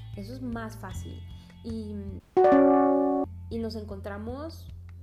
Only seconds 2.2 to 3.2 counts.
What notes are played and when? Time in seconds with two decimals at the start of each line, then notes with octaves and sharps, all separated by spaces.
2.37 F#4
2.44 D5
2.52 C#4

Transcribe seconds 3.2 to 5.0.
y nos encontramos